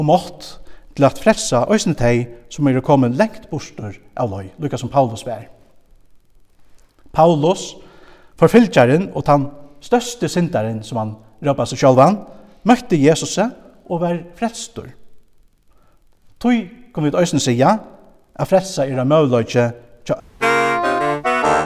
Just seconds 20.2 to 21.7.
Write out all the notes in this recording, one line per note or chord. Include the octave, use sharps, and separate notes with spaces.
C#3 A#3 F4 A#4
C3 C#4 D#4
D3
B3 F#4 E5 F#5
D#2 D3 A#3 D#4 A4